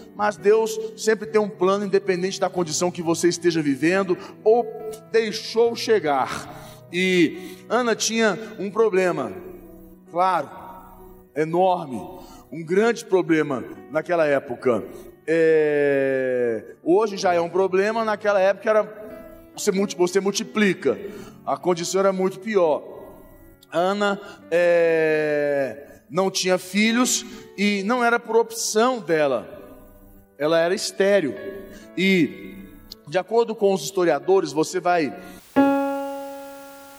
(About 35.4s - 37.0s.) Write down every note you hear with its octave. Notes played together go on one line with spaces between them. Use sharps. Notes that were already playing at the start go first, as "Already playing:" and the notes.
C#4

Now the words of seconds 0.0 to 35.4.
Mas Deus sempre tem um plano independente da condição que você esteja vivendo ou deixou chegar. E Ana tinha um problema, claro, enorme. um grande problema naquela época. É, hoje já é um problema, naquela época era você, você multiplica. A condição era muito pior. Ana é, não tinha filhos e não era por opção dela. Ela era estéril. E de acordo com os historiadores, você vai